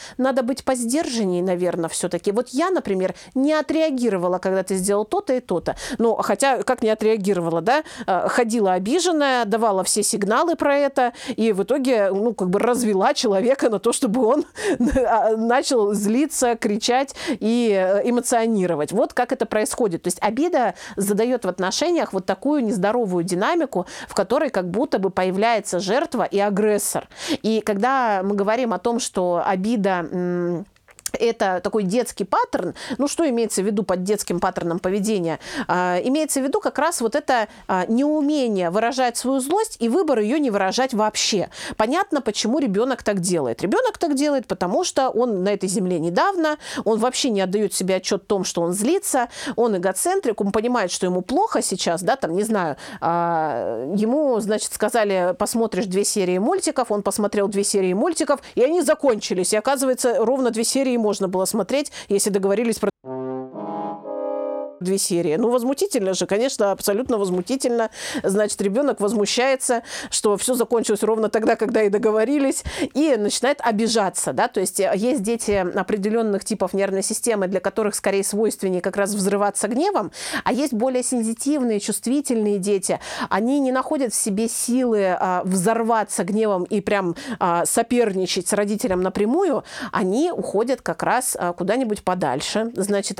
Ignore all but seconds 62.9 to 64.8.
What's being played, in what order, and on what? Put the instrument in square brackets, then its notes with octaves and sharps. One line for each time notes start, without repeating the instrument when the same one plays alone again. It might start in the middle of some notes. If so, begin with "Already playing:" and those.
[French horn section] C3
D3 E3 G3 G#3 D#4
C#4 D#4 G#4 C5 D5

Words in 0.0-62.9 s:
Надо быть поздержанней, наверное, все-таки. Вот я, например, не отреагировала, когда ты сделал то-то и то-то. Ну, хотя, как не отреагировала, да? Э, ходила обиженная, давала все сигналы про это, и в итоге, ну, как бы развела человека на то, чтобы он а, начал злиться, кричать и э, эмоционировать. Вот как это происходит. То есть обида задает в отношениях вот такую нездоровую динамику, в которой как будто бы появляется жертва и агрессор. И когда мы говорим говорим о том, что обида это такой детский паттерн. Ну, что имеется в виду под детским паттерном поведения? А, имеется в виду как раз вот это а, неумение выражать свою злость и выбор ее не выражать вообще. Понятно, почему ребенок так делает. Ребенок так делает, потому что он на этой земле недавно, он вообще не отдает себе отчет в том, что он злится, он эгоцентрик, он понимает, что ему плохо сейчас, да, там, не знаю, а, ему, значит, сказали, посмотришь две серии мультиков, он посмотрел две серии мультиков, и они закончились, и оказывается, ровно две серии можно было смотреть, если договорились про